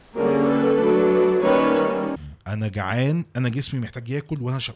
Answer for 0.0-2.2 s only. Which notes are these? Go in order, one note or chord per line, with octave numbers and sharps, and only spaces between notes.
D3 G3 A#3 C#4 G#4 A#4
A4 B4
F#3 A3 D4
D#3 G3 A#3 C#4 B4 C#5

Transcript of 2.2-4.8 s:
أنا جعان أنا جسمي محتاج ياكل وأنا ش...